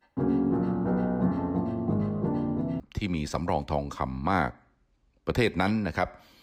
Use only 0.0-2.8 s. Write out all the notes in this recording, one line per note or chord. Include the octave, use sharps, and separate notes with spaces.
D2 C#3 F#3 A#3 C#4
B1 A#2 F3
B1 B2 G3 B3 D#4
F2 C#3 F3 A3 C#4
A2 F3 A#3
G#1 G#2 D#3 G#3
F2 D3 G3 A#3 D4
C3 E3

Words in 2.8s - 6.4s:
ที่มีสำรองทองคำมากประเทศนั้นนะครับ